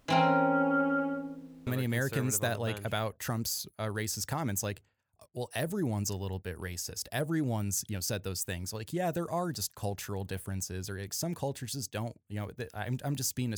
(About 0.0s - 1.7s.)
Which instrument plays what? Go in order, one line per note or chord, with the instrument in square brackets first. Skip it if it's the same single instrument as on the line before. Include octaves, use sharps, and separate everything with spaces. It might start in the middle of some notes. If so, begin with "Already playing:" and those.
[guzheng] E3 C4 A#4 [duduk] C#4